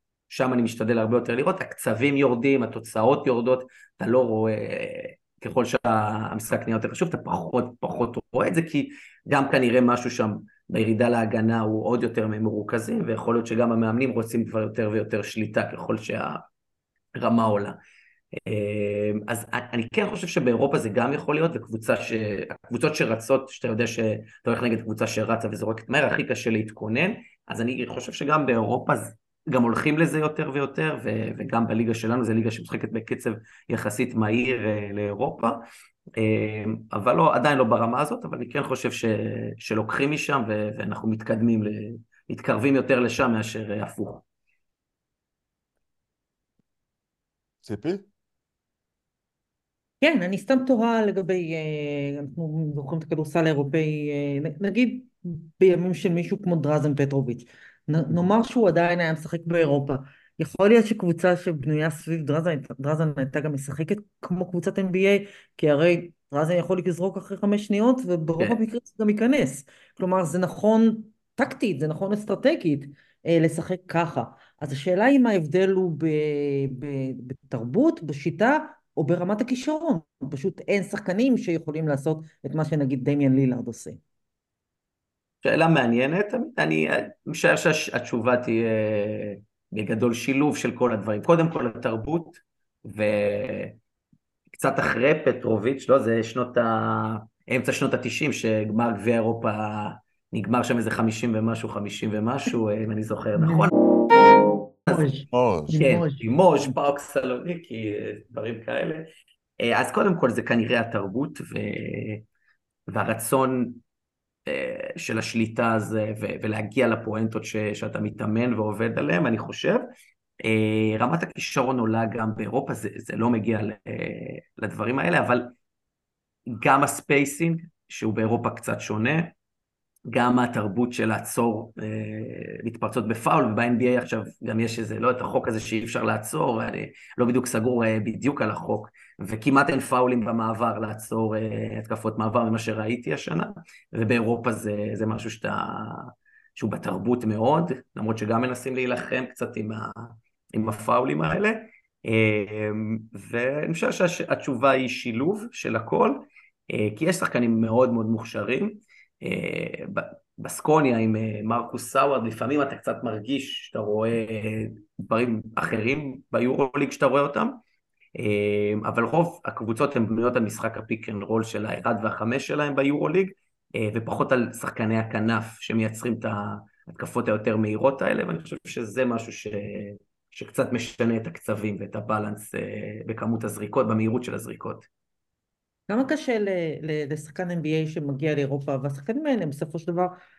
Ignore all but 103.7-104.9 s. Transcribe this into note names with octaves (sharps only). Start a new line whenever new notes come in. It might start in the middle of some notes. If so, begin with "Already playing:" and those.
Already playing: A#2 G3 C4 D#4
G2 D#3 G#3 C4 A#4